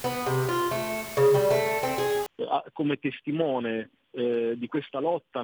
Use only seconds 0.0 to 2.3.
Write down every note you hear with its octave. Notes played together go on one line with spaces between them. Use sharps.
B3
C3
F4
A3
C#3
G3
A3
C4
G#4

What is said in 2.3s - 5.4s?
a- come testimone eh, di questa lotta